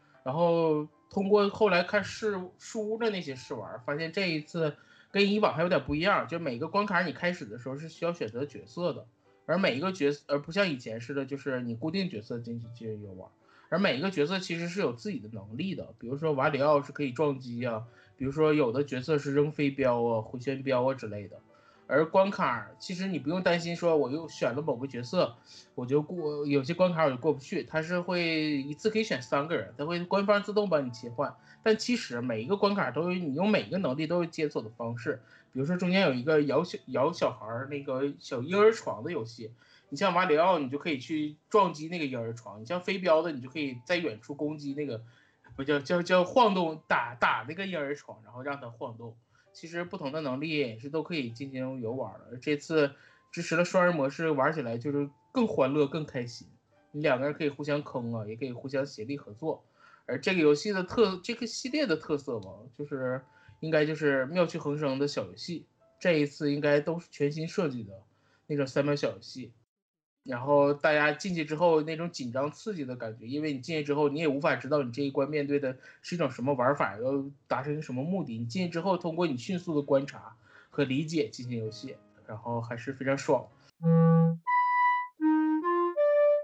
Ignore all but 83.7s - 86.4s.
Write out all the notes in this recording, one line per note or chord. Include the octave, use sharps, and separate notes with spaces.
E3
B5
D#4
F4
D5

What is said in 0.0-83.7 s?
然后通过后来看试书屋的那些试玩，发现这一次跟以往还有点不一样，就每个关卡你开始的时候是需要选择角色的，而每一个角色，而不像以前似的，就是你固定角色进去进行游玩，而每一个角色其实是有自己的能力的，比如说瓦里奥是可以撞击啊，比如说有的角色是扔飞镖啊、回旋镖啊之类的。而关卡其实你不用担心，说我又选了某个角色，我就过有些关卡我就过不去，它是会一次可以选三个人，它会官方自动帮你切换。但其实每一个关卡都有你用每一个能力都有解锁的方式，比如说中间有一个摇小摇小孩儿那个小婴儿床的游戏，你像马里奥你就可以去撞击那个婴儿床，你像飞镖的你就可以在远处攻击那个不叫叫叫晃动打打那个婴儿床，然后让它晃动。其实不同的能力也是都可以进行游玩的。这次支持了双人模式，玩起来就是更欢乐、更开心。你两个人可以互相坑啊，也可以互相协力合作。而这个游戏的特，这个系列的特色嘛，就是应该就是妙趣横生的小游戏。这一次应该都是全新设计的那种三秒小游戏。然后大家进去之后那种紧张刺激的感觉，因为你进去之后你也无法知道你这一关面对的是一种什么玩法，要达成什么目的。你进去之后，通过你迅速的观察和理解进行游戏，然后还是非常爽。